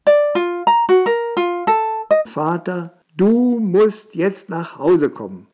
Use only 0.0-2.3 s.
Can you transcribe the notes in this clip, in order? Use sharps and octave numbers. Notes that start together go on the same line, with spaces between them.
D5
F4
A#5
F#4
A#4
F4
A4
D#5